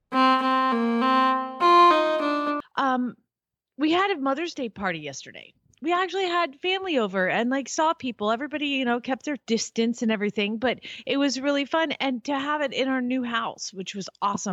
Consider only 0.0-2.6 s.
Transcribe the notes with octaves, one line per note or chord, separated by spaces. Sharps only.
C4
C4
A#3
C4
F4
D#4
D4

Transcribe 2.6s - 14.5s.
um, we had a Mother's Day party yesterday. We actually had family over and like saw people. Everybody, you know, kept their distance and everything, but it was really fun. And to have it in our new house, which was awesome.